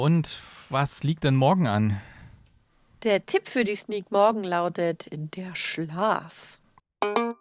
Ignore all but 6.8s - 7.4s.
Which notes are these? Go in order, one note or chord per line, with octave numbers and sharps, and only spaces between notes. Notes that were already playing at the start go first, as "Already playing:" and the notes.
G#3
A#3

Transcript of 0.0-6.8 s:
Und was liegt denn morgen an? Der Tipp für die Sneak morgen lautet der Schlaf.